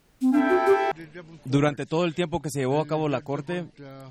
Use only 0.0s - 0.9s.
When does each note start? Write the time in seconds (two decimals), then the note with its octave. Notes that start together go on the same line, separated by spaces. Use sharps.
0.21 C4
0.33 D4 E4 A4 E5 G5
0.49 F#4
0.67 G4